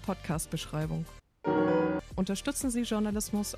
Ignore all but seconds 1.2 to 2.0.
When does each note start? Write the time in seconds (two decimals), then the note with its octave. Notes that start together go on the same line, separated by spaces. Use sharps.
1.44 E2 D#3 F#3 C#4 A#4
1.57 C#5
1.68 B4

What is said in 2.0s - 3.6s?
Unterstützen Sie Journalismus